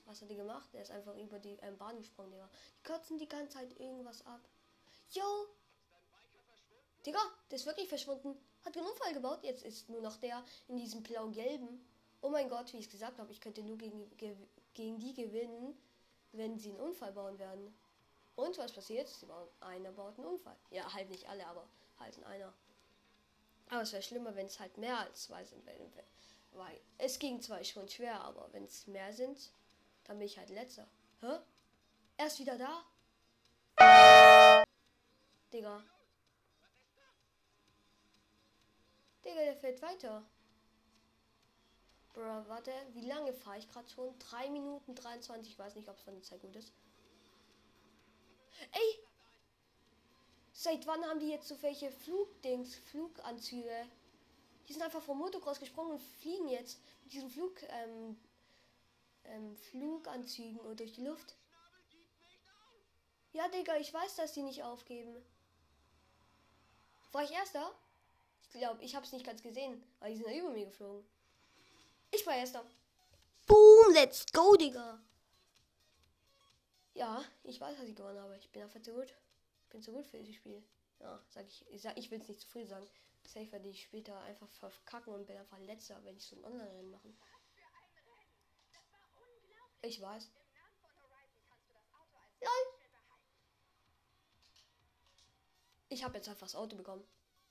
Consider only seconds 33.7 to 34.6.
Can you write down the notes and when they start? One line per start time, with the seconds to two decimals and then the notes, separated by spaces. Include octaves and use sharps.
33.81 A3 D#5 F#5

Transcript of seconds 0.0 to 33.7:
Was hat die gemacht? Der ist einfach über die ähm, Bahn gesprungen, Digga. Die kotzen die ganze Zeit irgendwas ab. Jo! Digga, der ist wirklich verschwunden. Hat einen Unfall gebaut. Jetzt ist nur noch der in diesem blau-gelben. Oh mein Gott, wie ich es gesagt habe, ich könnte nur gegen, gegen die gewinnen, wenn sie einen Unfall bauen werden. Und was passiert? Sie bauen, einer baut einen Unfall. Ja, halt nicht alle, aber halt einer. Aber es wäre schlimmer, wenn es halt mehr als zwei sind. Weil es ging zwar schon schwer, aber wenn es mehr sind, dann bin ich halt letzter. Hä? Er ist wieder da?